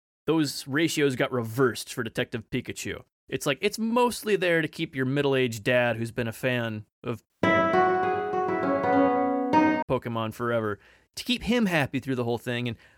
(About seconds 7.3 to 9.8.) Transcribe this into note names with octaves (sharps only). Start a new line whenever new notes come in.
E4
F#4
G#4
F#4
E4
C#4
B3
C#4
D#4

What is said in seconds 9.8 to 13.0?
Pokemon forever to keep him happy through the whole thing and